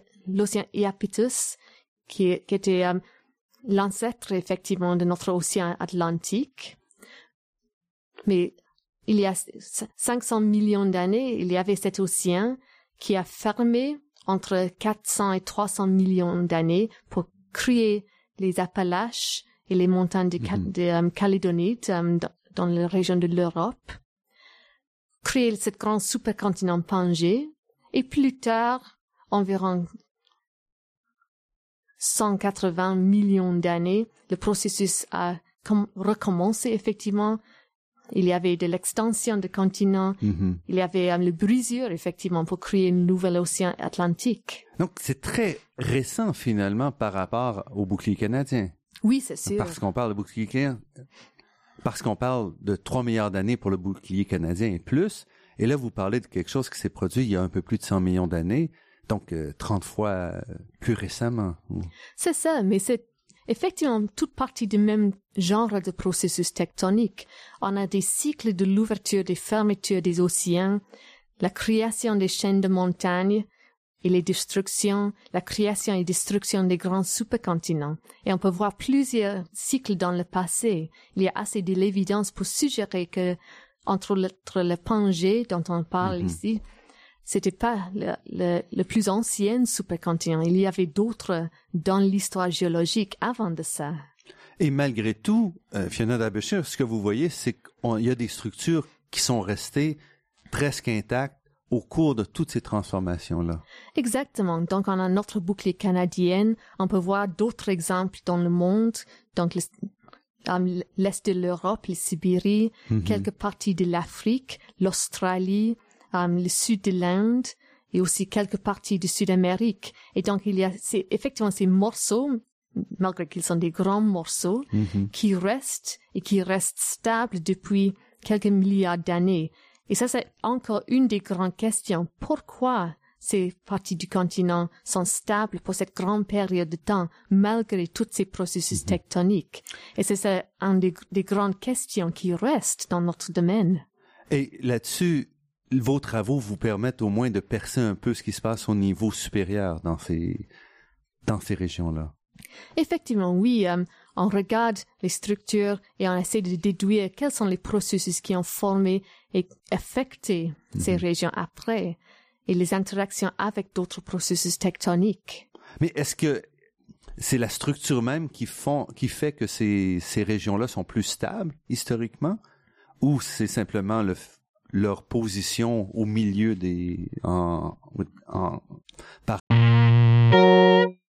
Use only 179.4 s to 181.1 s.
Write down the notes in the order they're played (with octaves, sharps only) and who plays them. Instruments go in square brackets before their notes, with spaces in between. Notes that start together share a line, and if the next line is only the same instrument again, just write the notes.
[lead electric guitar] A#2
[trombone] F#3 [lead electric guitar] A#4